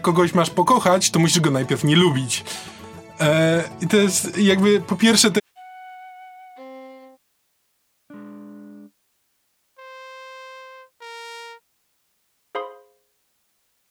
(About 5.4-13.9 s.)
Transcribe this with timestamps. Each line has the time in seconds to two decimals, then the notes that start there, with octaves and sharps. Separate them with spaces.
5.56 F#5
6.56 C4
8.10 G#3 D4
9.79 C5
11.02 A#4
12.55 G#4 C5 F5 B5 C6 D#6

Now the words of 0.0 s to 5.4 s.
kogoś masz pokochać, to musisz go najpierw nie lubić. E, I to jest jakby, po pierwsze to